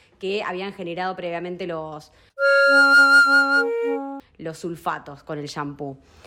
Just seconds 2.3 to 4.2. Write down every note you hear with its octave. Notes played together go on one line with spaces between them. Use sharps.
C#5 F6
C#4
C#4
C#4
A#4
C#4